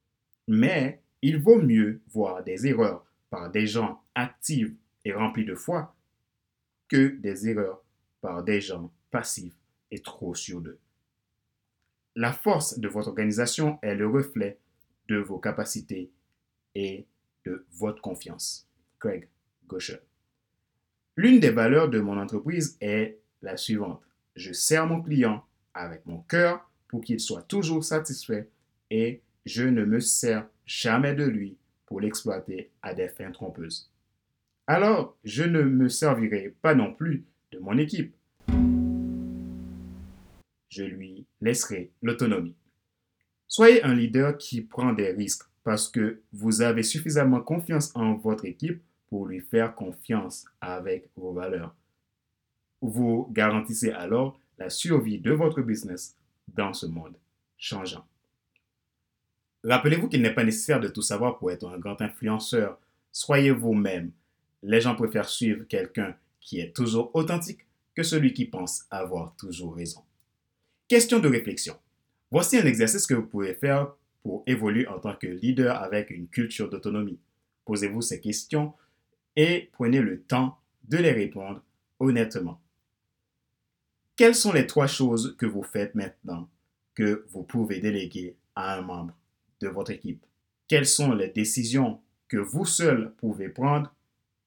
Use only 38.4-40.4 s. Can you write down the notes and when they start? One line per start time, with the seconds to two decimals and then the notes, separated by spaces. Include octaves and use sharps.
38.48 E2 F#3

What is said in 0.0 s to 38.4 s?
Mais il vaut mieux voir des erreurs par des gens actifs et remplis de foi que des erreurs par des gens passifs et trop sûrs d'eux. La force de votre organisation est le reflet de vos capacités et de votre confiance. Craig Gosher. L'une des valeurs de mon entreprise est la suivante. Je sers mon client avec mon cœur pour qu'il soit toujours satisfait et je ne me sers jamais de lui pour l'exploiter à des fins trompeuses. Alors, je ne me servirai pas non plus de mon équipe.